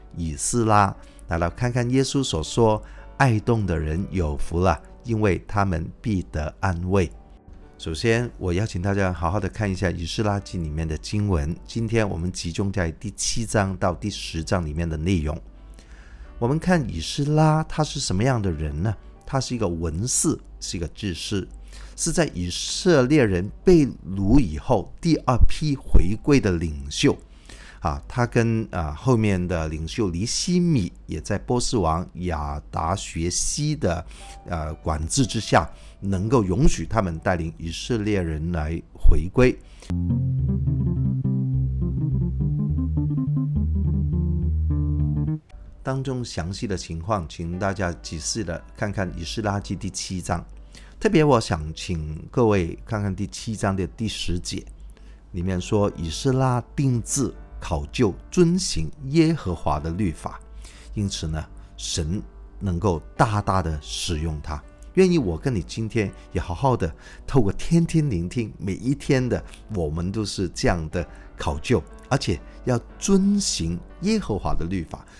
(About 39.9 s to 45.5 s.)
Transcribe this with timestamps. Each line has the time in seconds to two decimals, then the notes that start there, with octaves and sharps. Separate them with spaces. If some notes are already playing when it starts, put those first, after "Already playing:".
Already playing: F2
40.09 C3 A#3
40.38 D2
40.48 G3
40.67 C3 D#3
40.80 G3
40.86 F3
40.96 C3
41.05 G3
41.24 C3 G3
41.53 C2
41.82 C3 F3
41.97 F3
42.01 D#3
42.11 C2 G3
42.21 F3
42.40 D3 G3
42.59 G#3
42.69 D#2
42.78 C4
42.97 D3 D4
43.10 D4
43.17 C4
43.27 D3
43.36 C4
43.55 D#2 G#3
43.75 G3
43.84 D3 F3
43.94 G3
44.12 D#2 F3
44.42 D#2
44.70 D3
44.99 D2
45.16 D3
45.27 D#3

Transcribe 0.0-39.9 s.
以斯拉来到看看耶稣所说：“爱动的人有福了，因为他们必得安慰。”首先，我邀请大家好好的看一下《以斯拉记》里面的经文。今天我们集中在第七章到第十章里面的内容。我们看以斯拉，他是什么样的人呢？他是一个文士，是一个治师，是在以色列人被掳以后第二批回归的领袖。啊，他跟啊后面的领袖尼希米也在波斯王亚达薛西的呃管制之下，能够允许他们带领以色列人来回归。